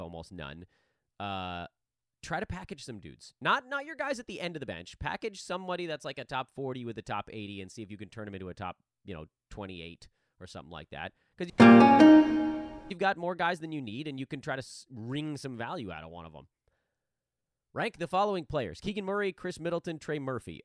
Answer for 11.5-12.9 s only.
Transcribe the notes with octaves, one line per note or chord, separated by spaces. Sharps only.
A#2 G3 A#3
C#4
D#4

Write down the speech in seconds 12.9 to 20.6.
you've got more guys than you need, and you can try to wring some value out of one of them. Rank the following players Keegan Murray, Khris Middleton, Trey Murphy.